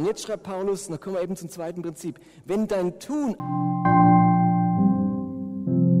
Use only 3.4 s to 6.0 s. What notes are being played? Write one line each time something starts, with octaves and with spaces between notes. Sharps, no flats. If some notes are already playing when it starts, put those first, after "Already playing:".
Already playing: C3 F3 D4 G5 C6
C2 A#2 F3 D4 G5 C6
G2 G3 C4
C3 F3 C4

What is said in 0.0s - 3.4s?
jetzt schreibt Paulus, da kommen wir eben zum zweiten Prinzip, wenn dein Tun